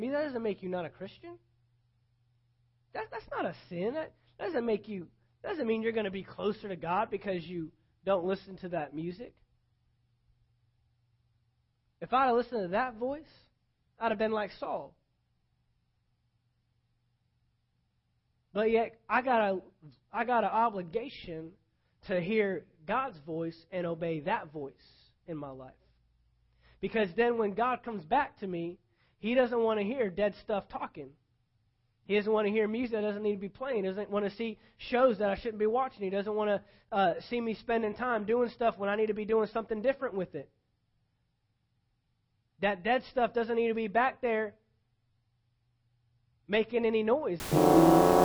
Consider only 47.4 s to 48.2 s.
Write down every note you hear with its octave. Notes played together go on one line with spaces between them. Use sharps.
F2 D3 D#3 F#3
E3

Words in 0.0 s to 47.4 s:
that doesn't make you not a Christian. That that's not a sin. That doesn't make you. Doesn't mean you're going to be closer to God because you don't listen to that music. If I'd have listened to that voice, I'd have been like Saul. But yet, I got a, I got an obligation to hear God's voice and obey that voice in my life. Because then when God comes back to me, He doesn't want to hear dead stuff talking. He doesn't want to hear music that doesn't need to be playing. He doesn't want to see shows that I shouldn't be watching. He doesn't want to uh, see me spending time doing stuff when I need to be doing something different with it. That dead stuff doesn't need to be back there making any noise.